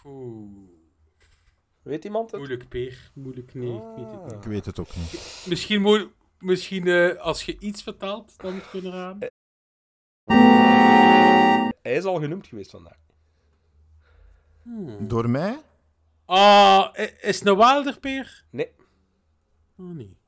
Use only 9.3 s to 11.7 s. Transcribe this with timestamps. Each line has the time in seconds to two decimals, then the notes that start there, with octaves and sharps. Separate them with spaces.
10.30 G#2 F#3 A3 B3 G4 A#5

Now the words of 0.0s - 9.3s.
Oeh. Weet iemand het? Moeilijk, Peer. Moeilijk, nee, ik weet het niet. Ik weet het ook niet. Misschien, moet, misschien eh, als je iets vertaalt, dan moet je kunnen raden.